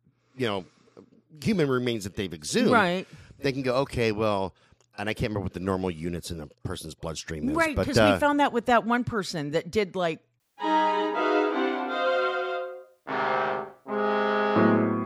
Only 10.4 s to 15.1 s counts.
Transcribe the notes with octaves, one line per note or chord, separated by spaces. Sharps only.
G3 D#4 G#4 G#5 A#5 B5
D#4 F#4 G#4 B4 E5 F5
C4 D4 E4 F4 G4 F#5
F#4 C5 D#5 F5
G#1 D2 C3
C3 G#3
A2 F#3 B3